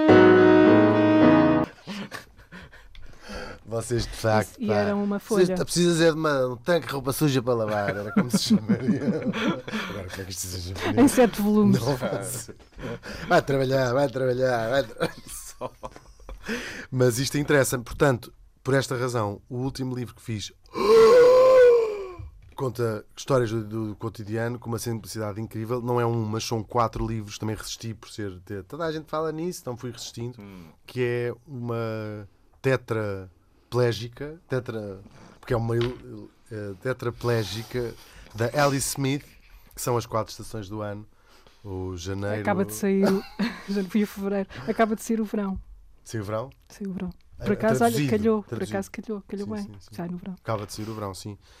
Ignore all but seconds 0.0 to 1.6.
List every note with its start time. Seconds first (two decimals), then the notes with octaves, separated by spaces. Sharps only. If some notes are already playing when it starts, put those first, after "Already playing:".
Already playing: D#4
0.08 G#2 F#3 B3 F#4
0.36 D#4
0.65 A2 G#3 B3
0.93 D#4
1.21 E2 C#3 E3 B3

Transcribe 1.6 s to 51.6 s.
Vocês de facto. E pá, era uma vocês folha. Precisas é de uma, um tanque de roupa suja para lavar, era como se chamaria. Agora, como é que isto se chama? Em sete volumes. Não faço. Vai trabalhar, vai trabalhar, vai trabalhar. Mas isto interessa-me, portanto, por esta razão, o último livro que fiz conta histórias do, do cotidiano com uma simplicidade incrível. Não é um, mas são quatro livros. Também resisti por ser. Toda a gente fala nisso, então fui resistindo. Que é uma tetraplégica, tetra, porque é uma eh, tetraplégica da Alice Smith, que são as quatro estações do ano. O janeiro. Acaba de sair. Já fui a fevereiro. Acaba de sair o verão. Saiu o verão? Saiu o verão. Ah, Por acaso, olha, traduzido, calhou. Por traduzido. acaso calhou. Calhou Sim, bem. sim, sim. Sai no verão. Acaba de sair o verão, sim.